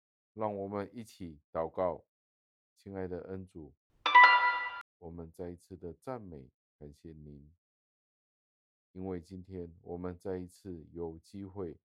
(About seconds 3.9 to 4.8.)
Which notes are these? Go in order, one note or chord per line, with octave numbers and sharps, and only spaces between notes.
D6
B5
F6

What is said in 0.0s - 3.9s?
让我们一起祷告，亲爱的恩主，